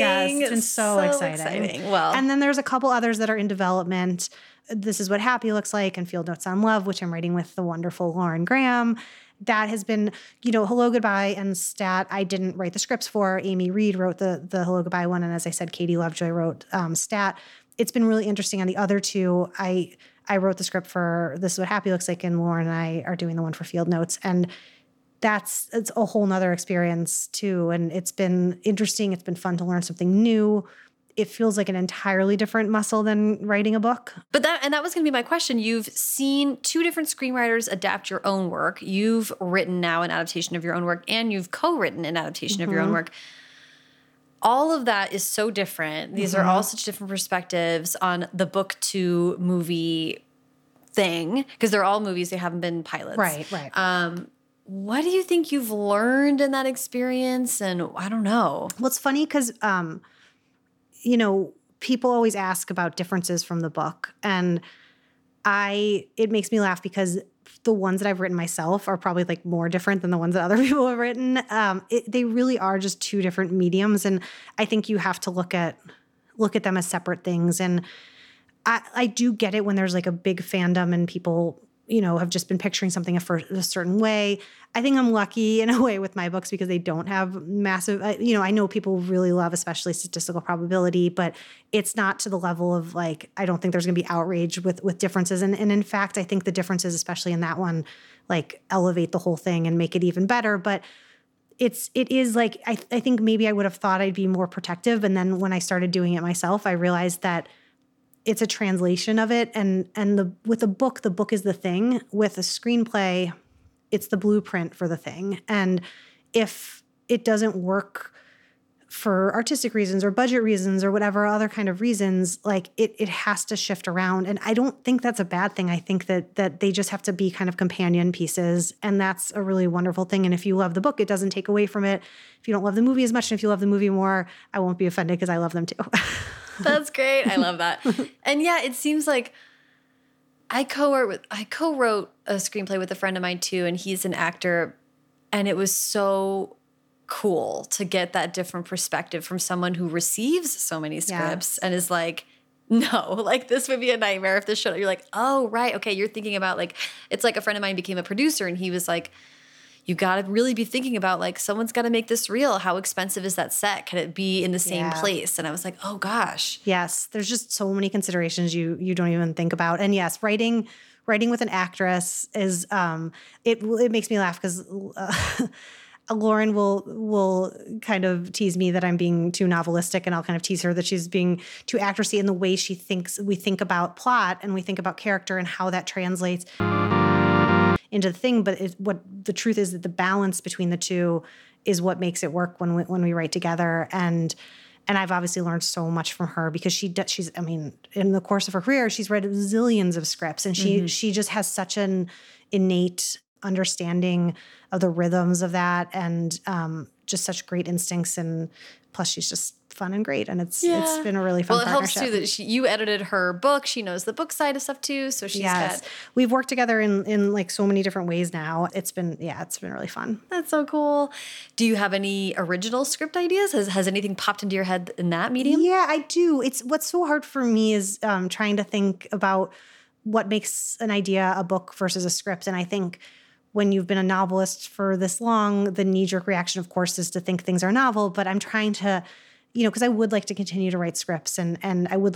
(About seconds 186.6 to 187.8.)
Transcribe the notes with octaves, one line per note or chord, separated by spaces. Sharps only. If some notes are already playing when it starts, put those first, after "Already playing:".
Already playing: G#2 F3
D4
G2 D3 F3 A#3
G2 F3